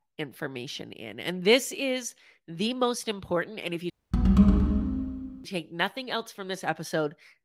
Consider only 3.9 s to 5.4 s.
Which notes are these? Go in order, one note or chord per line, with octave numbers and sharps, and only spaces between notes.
B3
G3
G#3
D4
C4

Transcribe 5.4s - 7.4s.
take nothing else from this episode,